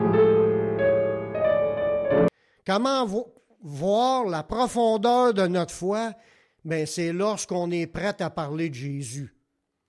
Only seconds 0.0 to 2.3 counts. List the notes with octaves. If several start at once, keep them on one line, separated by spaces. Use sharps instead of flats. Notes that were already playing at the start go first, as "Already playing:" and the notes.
Already playing: A2 F3 G#3 G4 G#4
A4
C#5
D#5
D5
D5
C#5
C#3 F3 A3 D5